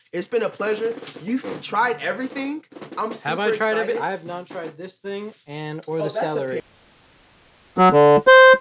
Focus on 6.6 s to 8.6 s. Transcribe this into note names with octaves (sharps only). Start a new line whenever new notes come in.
F#3
D3
C5